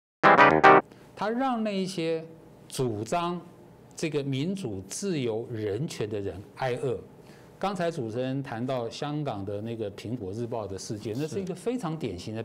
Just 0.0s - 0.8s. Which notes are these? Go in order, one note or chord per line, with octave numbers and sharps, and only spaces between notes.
E3 G3 G#3 C4
C#3 G3 D#4 G4 B4
D#2
C3 D#3 G3 F#4 G4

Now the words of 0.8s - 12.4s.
他让那一些主张这个民主、自由、人权的人挨饿。刚才主持人谈到香港的那个《苹果日报》的事件，那是一个非常典型的。